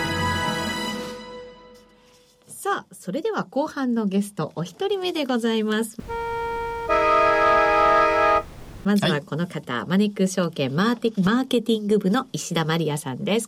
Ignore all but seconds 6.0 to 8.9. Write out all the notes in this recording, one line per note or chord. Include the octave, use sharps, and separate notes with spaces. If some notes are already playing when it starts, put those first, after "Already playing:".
A#4
E4 G#4 A#4 D#5 E5 G#5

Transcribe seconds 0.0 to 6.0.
さあ、それでは後半のゲスト、お一人目でございます。